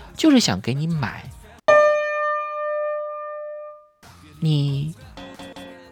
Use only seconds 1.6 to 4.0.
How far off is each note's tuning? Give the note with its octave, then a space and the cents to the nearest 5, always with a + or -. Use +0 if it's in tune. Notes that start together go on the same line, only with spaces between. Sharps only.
D5 +30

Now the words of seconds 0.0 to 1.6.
就是想给你买。